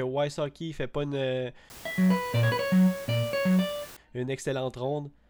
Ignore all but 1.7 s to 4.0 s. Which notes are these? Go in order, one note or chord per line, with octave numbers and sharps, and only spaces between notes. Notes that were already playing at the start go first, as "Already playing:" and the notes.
E5
F#3
B4
A#2 D5
C#5
B4
C#5
F#3
A#2 D5
C#5
F#3
D5